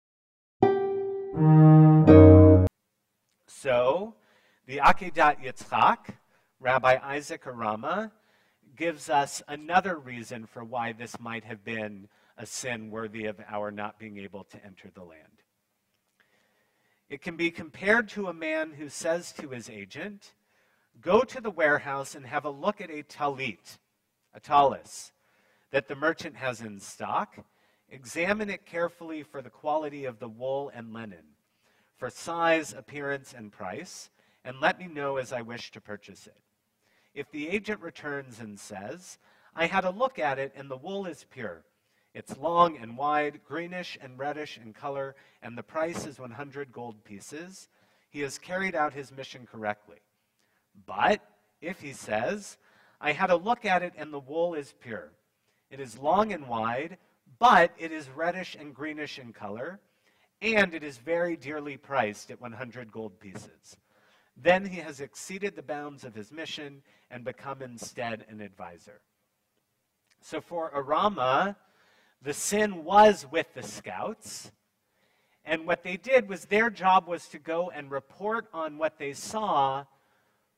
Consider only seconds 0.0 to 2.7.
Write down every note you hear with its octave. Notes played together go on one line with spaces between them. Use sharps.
G4
D#3
F#2 D#4 A#4 C#5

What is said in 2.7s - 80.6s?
So, the Akedat Yitzchak, Rabbi Isaac Arama, gives us another reason for why this might have been a sin worthy of our not being able to enter the land. It can be compared to a man who says to his agent, Go to the warehouse and have a look at a talit, a tallis, that the merchant has in stock. Examine it carefully for the quality of the wool and linen, for size, appearance, and price, and let me know as I wish to purchase it. If the agent returns and says, I had a look at it and the wool is pure, it's long and wide, greenish and reddish in color, and the price is 100 gold pieces, he has carried out his mission correctly. But if he says, I had a look at it and the wool is pure, it is long and wide, but it is reddish and greenish in color, and it is very dearly priced at 100 gold pieces. Then he has exceeded the bounds of his mission and become instead an advisor. So for Arama, the sin was with the scouts. And what they did was their job was to go and report on what they saw,